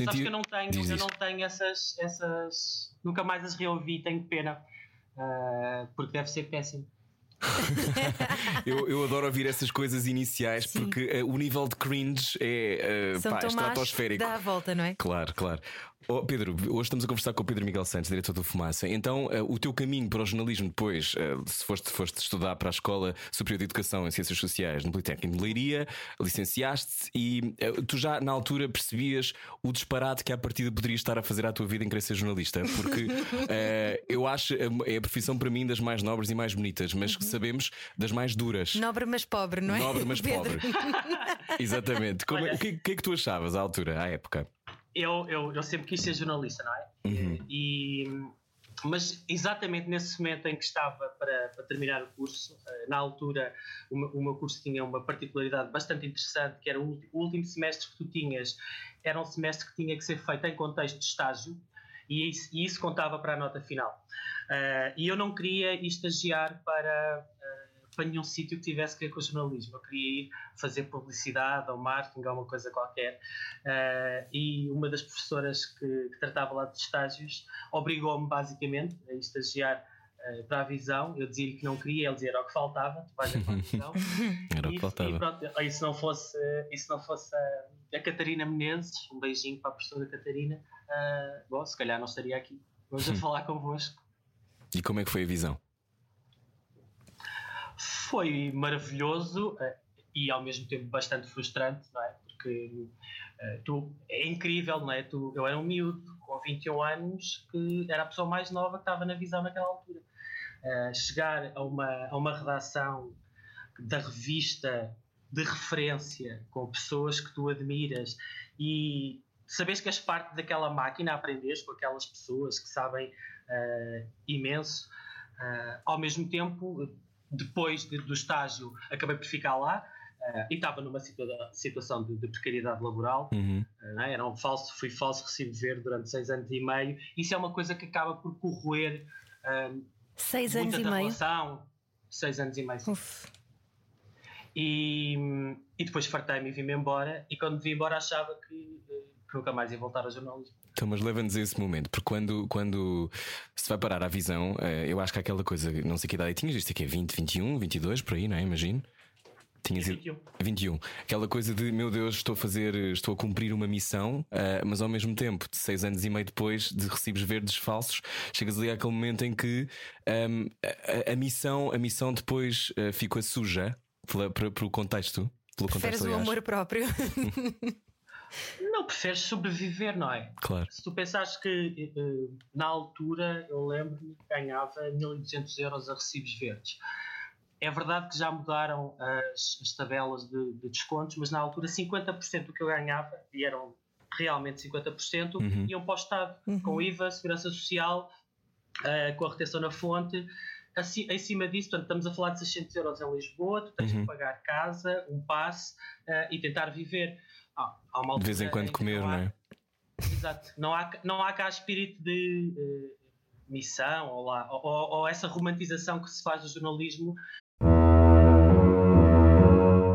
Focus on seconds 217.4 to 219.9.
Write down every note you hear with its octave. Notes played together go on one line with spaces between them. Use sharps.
E2
F#2
E2
F#2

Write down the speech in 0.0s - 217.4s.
Sabes que eu não tenho, eu não tenho essas, essas. Nunca mais as reouvi, tenho pena. Uh, porque deve ser péssimo. Eu, eu adoro ouvir essas coisas iniciais Sim. porque uh, o nível de cringe é uh, pá, estratosférico. Dá a volta, não é? Claro, claro. Oh, Pedro, hoje estamos a conversar com o Pedro Miguel Santos, diretor do Fumaça. Então, uh, o teu caminho para o jornalismo depois, uh, se foste, foste estudar para a Escola Superior de Educação em Ciências Sociais no Politécnico de Leiria, licenciaste e tu já na altura percebias o disparate que à partida poderias estar a fazer à tua vida em querer ser jornalista, porque eu acho é a profissão para mim das mais nobres e mais bonitas, mas uhum. Sabemos das mais duras. Nobre mas pobre, não é? Nobre mas pobre. Exatamente. Como, é, o que, que é que tu achavas à altura, à época? eu, eu, eu sempre quis ser jornalista, não é? Uhum. E, mas exatamente nesse momento em que estava para, para terminar o curso, eh, na altura o meu, o meu, curso tinha uma particularidade bastante interessante, que era o, o, último semestre que tu tinhas, era um semestre que tinha que ser feito em contexto de estágio, e isso, e isso contava para a nota final. Uh, e eu não queria estagiar para... Uh, para nenhum sítio que tivesse que ver com jornalismo. Eu queria ir fazer publicidade ou marketing, alguma coisa qualquer. Uh, e uma das professoras que, que, tratava lá de estágios obrigou-me basicamente a estagiar uh, para a visão. Eu dizia que não queria, ele dizia era o que faltava, tu vais a visão. era o que faltava. E pronto, e se não fosse, e se não fosse a, a Catarina Menezes, um beijinho para a professora Catarina, uh, bom, se calhar não estaria aqui. Vamos a falar convosco. E como é que foi a visão? foi maravilhoso uh, e ao mesmo tempo bastante frustrante, não é? Porque uh, tu, é incrível, não é? Tu, eu era um miúdo com 21 anos que era a pessoa mais nova que estava na visão naquela altura. Uh, chegar a uma, a uma redação da revista de referência com pessoas que tu admiras e sabes que és parte daquela máquina a aprender com aquelas pessoas que sabem uh, imenso, uh, ao mesmo tempo depois de, do estágio, acabei por ficar lá. Uh, e estava numa situa situação de, de, precariedade laboral, uhum. uh, era um falso, fui falso recibo verde durante seis anos e meio. Isso é uma coisa que acaba por corroer seis anos e meio. Seis anos e meio. E, e depois fartei-me e vim-me embora. E quando vim embora achava que que nunca mais ia voltar ao jornalismo. Então, mas leva-nos a esse momento, porque quando, quando se vai parar à visão, eh, eu acho que aquela coisa, não sei que idade tinhas, isto aqui é 20, 21, 22, por aí, não é? Imagino. Tinhas 21. 21. Aquela coisa de, meu Deus, estou a fazer, estou a cumprir uma missão, uh, mas ao mesmo tempo, de seis anos e meio depois de recibos verdes falsos, chegas ali àquele momento em que um, a, a, missão, a missão depois uh, ficou suja pela, pelo contexto. Pelo Preferes contexto, o amor próprio. Não, preferes sobreviver, não é? Claro. Se tu pensares que uh, na altura eu lembro-me que ganhava 1200 euros a recibos verdes. É verdade que já mudaram as, as tabelas de, de, descontos, mas na altura 50% do que eu ganhava, e eram realmente 50%, uhum. iam para o Estado, uhum. com IVA, Segurança Social, uh, com a retenção na fonte. Assim, acima disso, portanto, estamos a falar de 600 euros em Lisboa, tu tens uhum. que pagar casa, um passe uh, e tentar viver há uma de vez em quando comer, não, há, não, é? Exato. Não há, não há cá espírito de uh, missão ou, lá, ou, ou, essa romantização que se faz do jornalismo